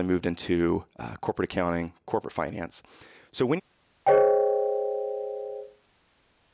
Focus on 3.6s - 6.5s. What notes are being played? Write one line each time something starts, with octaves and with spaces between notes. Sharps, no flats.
G#4 C5 C#5 D#5 G5